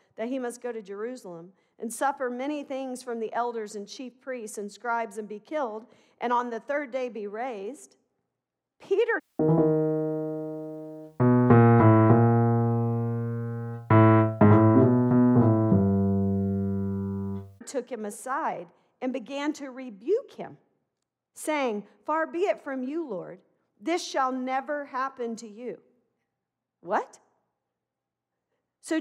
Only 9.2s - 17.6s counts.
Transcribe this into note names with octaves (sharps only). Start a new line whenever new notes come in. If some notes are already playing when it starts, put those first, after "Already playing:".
D#3
E3
D#3
B2
A#2
A2
A#2
A2
G#2
A2
C3
B2
B2
A#2
A2
G2